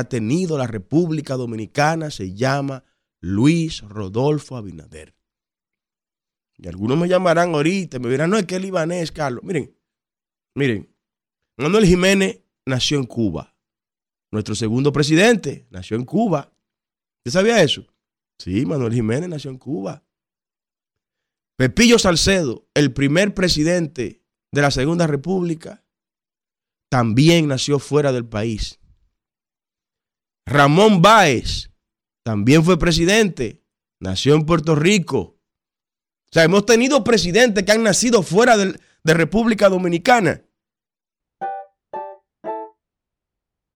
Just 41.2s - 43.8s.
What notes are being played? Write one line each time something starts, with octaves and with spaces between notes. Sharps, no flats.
B4 D5 G5
G4 D5 A5
E4 A4 E5 A5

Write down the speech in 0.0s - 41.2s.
ha tenido la República Dominicana se llama Luis Rodolfo Abinader. Y algunos me llamarán ahorita, me dirán, no, es que el libanés, Carlos. Miren, miren, Manuel Jiménez nació en Cuba. Nuestro segundo presidente nació en Cuba. ¿Usted sabía eso? Sí, Manuel Jiménez nació en Cuba. Pepillo Salcedo, el primer presidente de la Segunda República, también nació fuera del país. Ramón Báez también fue presidente nació en Puerto Rico. Sea, hemos tenido presidentes que han nacido fuera de, de República Dominicana.